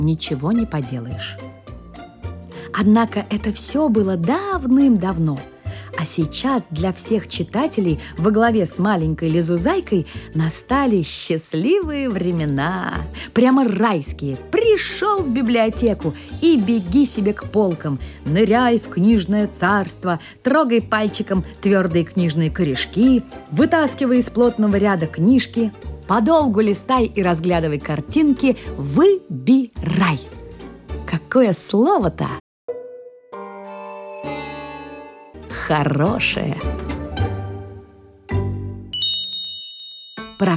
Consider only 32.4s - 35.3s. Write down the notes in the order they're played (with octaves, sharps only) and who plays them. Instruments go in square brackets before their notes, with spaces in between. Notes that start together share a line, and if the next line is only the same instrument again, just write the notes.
[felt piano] B4
[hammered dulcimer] G3 A#4 C6
[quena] A5
[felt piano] D2 [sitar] C#4 D4 G#4